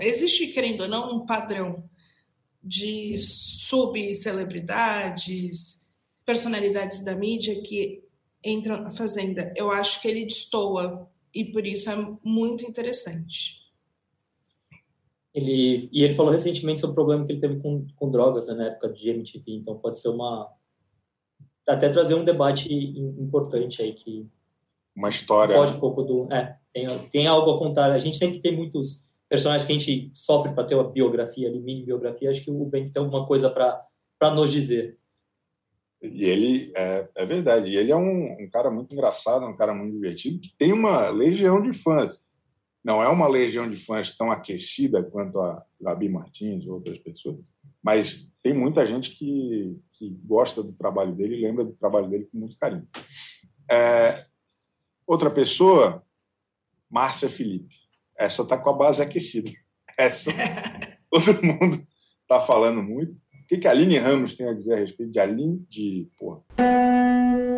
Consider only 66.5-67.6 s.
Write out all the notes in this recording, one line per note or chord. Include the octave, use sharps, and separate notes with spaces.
B3